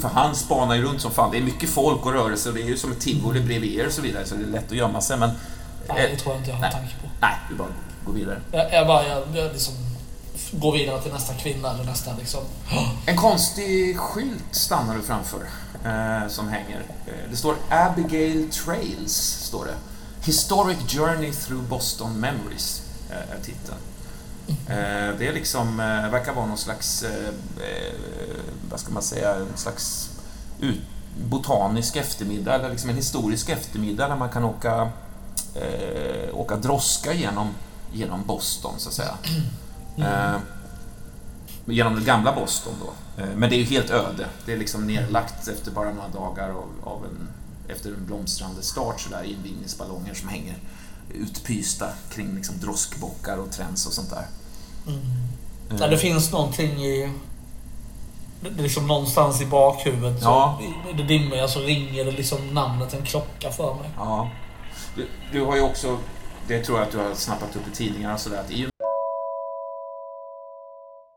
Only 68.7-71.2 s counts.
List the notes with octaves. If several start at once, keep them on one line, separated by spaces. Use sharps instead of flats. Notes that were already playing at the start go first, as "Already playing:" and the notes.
C#5 E5 B5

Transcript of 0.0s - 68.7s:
För han spanar ju runt som fan. Det är mycket folk och rörelse och det är ju som ett tivoli bredvid er och så vidare, så det är lätt att gömma sig, men... Nej, det tror jag inte jag har Nej. tanke på. Nej, du bara går vidare. Jag, jag bara, jag, jag liksom går vidare till nästa kvinna eller nästa liksom. En konstig skylt stannar du framför, eh, som hänger. Eh, det står Abigail Trails, står det. Historic Journey Through Boston Memories, eh, är titeln. Eh, det är liksom, eh, verkar vara någon slags, vad ska man säga, en slags ut, botanisk eftermiddag, eller liksom en historisk eftermiddag där man kan åka, åka droska genom, genom Boston, så att säga. Eh, genom det gamla Boston då. Eh, Men det är ju helt öde. Det är liksom nedlagt efter bara några dagar av, av en, efter en blomstrande start sådär invigningsballonger som hänger utpysta kring liksom droskbockar och träns och sånt där. Eh, Ja, det finns någonting i... det- det är Liksom någonstans i bakhuvudet Ja. så, i det dimmiga så ringer det liksom namnet en klocka för mig. Ja. Du, du har ju också, det tror jag att du har snappat upp i tidningarna och sådär, att i och